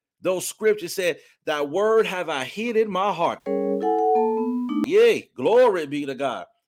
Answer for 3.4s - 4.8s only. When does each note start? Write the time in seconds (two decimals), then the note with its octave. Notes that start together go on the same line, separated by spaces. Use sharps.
3.46 G3 C#4 G#4 A#4 C#5
3.81 E4 A4 F#5 G#5
3.98 A4 F#5
4.15 A#3 A4 A5
4.37 B3
4.69 A3 D4 D#4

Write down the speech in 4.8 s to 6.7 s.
Yea, glory be to God,